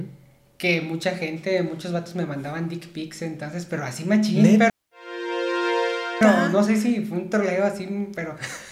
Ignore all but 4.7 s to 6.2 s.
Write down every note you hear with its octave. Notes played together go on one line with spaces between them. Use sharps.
F4 A#4 C5